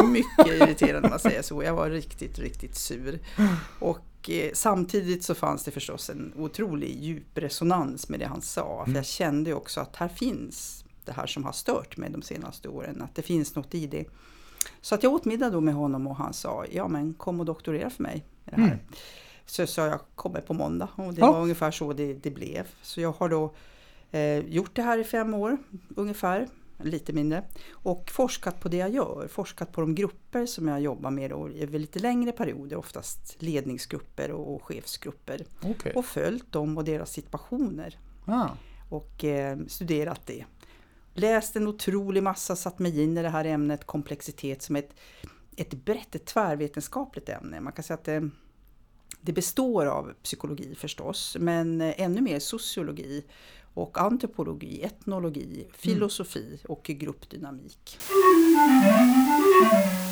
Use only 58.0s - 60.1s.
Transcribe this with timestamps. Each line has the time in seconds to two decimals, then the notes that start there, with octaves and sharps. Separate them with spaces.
58.09 G4
58.20 F#4
58.30 E4
58.41 E4
58.52 D4
58.67 C4
58.81 G3
58.89 A3
58.96 B3
59.10 C4
59.25 D4
59.39 G4
59.50 F#4
59.61 A3
59.73 G3
59.83 F#3